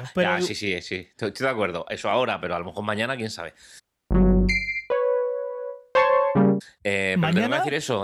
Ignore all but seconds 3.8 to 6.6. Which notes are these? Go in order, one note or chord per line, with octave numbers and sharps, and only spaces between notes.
G1 F#3
C7 D7
B4 C#5
C5 C#5 A5 C6 C#6
C#3 G3 A#3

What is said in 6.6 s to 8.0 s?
Eh, pero ¿Mañana? que decir eso.